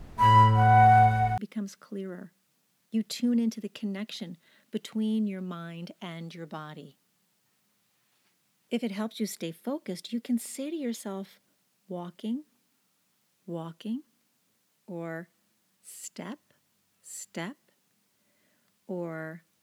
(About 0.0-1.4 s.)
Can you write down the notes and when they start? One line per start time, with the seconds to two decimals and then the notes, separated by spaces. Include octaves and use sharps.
0.19 A2 B5
0.56 F#5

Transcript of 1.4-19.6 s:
becomes clearer. You tune into the connection between your mind and your body. If it helps you stay focused, you can say to yourself, walking, walking, or step, step, or